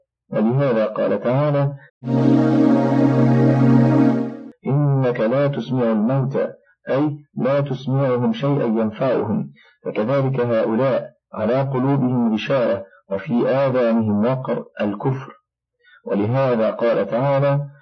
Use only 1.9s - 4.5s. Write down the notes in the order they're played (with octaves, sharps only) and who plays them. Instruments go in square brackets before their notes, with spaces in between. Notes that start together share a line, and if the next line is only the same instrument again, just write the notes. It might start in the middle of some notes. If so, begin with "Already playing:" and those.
[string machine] C3 A#3 C#4 D#4